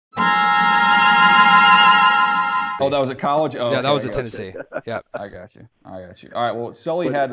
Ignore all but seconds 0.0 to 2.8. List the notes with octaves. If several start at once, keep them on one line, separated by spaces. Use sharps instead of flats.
G#5 A#5 C6 E6 F6 G#6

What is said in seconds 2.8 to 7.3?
Oh, that was at college. Oh, yeah, that was at got you. Tennessee. Yeah. I got you. I got you. All right. Well, Sully had.